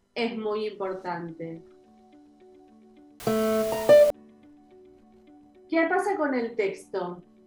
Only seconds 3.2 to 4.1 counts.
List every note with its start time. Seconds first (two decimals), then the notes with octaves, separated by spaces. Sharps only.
3.27 A3
3.72 A#5
3.89 D5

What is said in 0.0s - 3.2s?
es muy importante.